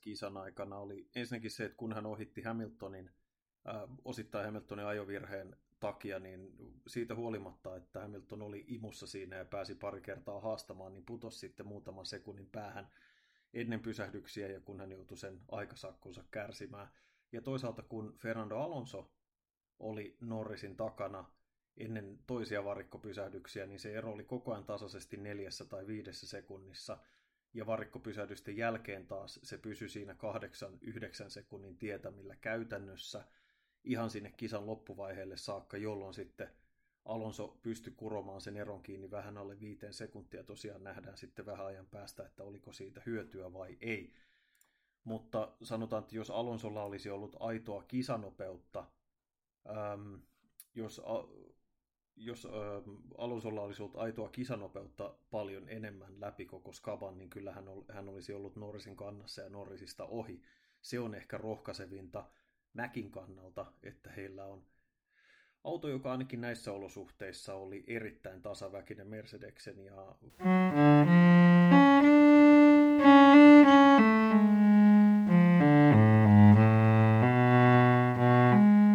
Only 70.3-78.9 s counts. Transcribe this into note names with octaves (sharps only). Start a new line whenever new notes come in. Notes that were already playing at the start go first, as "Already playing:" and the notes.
F#3
D3
F3
C#4
D4
C#4
D4
C#4
A3
G#3
F3
D3
A2
G#2
A2
B2
B2
G#3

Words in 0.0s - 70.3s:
kisan aikana, oli ensinnäkin se, että kun hän ohitti Hamiltonin, äh, osittain Hamiltonin ajovirheen takia, niin siitä huolimatta, että Hamilton oli imussa siinä ja pääsi pari kertaa haastamaan, niin putosi sitten muutaman sekunnin päähän ennen pysähdyksiä ja kun hän joutui sen aikasakkunsa kärsimään. Ja toisaalta kun Fernando Alonso oli Norrisin takana ennen toisia varikkopysähdyksiä, niin se ero oli koko ajan tasaisesti neljässä tai viidessä sekunnissa. Ja varikkopysähdysten jälkeen taas se pysyi siinä kahdeksan, yhdeksän sekunnin tietämillä käytännössä ihan sinne kisan loppuvaiheelle saakka, jolloin sitten Alonso pystyi kuromaan sen eron kiinni vähän alle viiteen sekuntia. Tosiaan nähdään sitten vähän ajan päästä, että oliko siitä hyötyä vai ei. Mutta sanotaan, että jos Alonsolla olisi ollut aitoa kisanopeutta, äm, jos, a, jos äm, Alonsolla olisi ollut aitoa kisanopeutta paljon enemmän läpi koko skaban, niin kyllä hän, ol, hän olisi ollut Norrisin kannassa ja Norrisista ohi. Se on ehkä rohkaisevinta Mäkin kannalta, että heillä on auto, joka ainakin näissä olosuhteissa oli erittäin tasaväkinen Mercedeksen ja